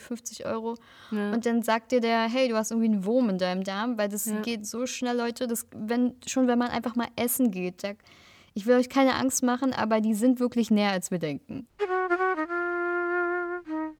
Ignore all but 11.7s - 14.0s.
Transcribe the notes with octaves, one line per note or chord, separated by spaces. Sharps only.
G#4
F#4
F4
F#4
D#4
F4
D#4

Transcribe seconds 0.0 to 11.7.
50 Euro. Ja. Und dann sagt dir der, hey, du hast irgendwie einen Wurm in deinem Darm, weil das Ja. geht so schnell, Leute. Das, wenn, schon wenn man einfach mal essen geht. Da, ich will euch keine Angst machen, aber die sind wirklich näher, als wir denken.